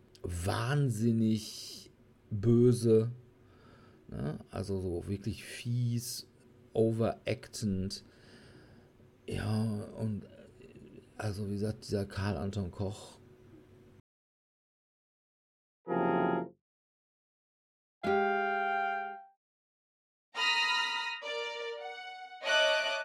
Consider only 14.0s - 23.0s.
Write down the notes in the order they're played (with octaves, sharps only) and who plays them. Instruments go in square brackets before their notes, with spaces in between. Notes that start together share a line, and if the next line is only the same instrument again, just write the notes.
[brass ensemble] F#1 C3 F3 G#4 A#4
[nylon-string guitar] G#3 G4 [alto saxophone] F5 [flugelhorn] G5
[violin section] A#5 B5 D#6 F6 A#6 B6
A#4 D5
F#5
C#5 D#5 E5 A5 D6 F#6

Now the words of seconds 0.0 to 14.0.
wahnsinnig böse. Ne? Also so wirklich fies, overactend. Ja, und also wie gesagt, dieser Karl Anton Koch,